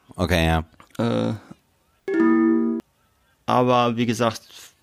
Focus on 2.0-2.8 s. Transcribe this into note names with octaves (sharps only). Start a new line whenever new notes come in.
G4
E4
A#3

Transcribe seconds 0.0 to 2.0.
Okay, ja. Äh,